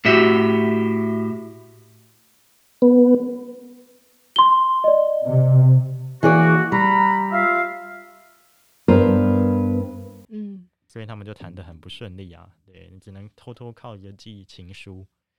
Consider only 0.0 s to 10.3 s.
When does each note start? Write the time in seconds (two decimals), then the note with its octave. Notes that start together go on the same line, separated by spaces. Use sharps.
0.05 A2 F#4 G4 E5
2.82 B3
4.36 C6 G7
4.84 D5 D#5
5.25 C3
6.23 E3 A#3 F#4 G#4 D5
6.72 G3 A#5 B5
7.32 F4 E5 F5
8.88 G2 B3 A#4 C5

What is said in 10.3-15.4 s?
嗯，所以他们就谈得很不顺利啊。对，你只能偷偷靠着寄情书，